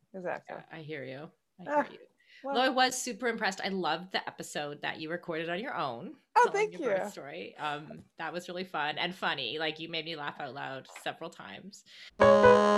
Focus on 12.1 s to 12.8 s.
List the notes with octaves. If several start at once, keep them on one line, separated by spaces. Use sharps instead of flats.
G#3 C#5
B4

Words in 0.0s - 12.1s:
Exactly. Yeah, I hear you. I hear ah, you. Well, Though I was super impressed. I loved the episode that you recorded on your own. Oh, thank you. Story. Um, that was really fun and funny. Like you made me laugh out loud several times.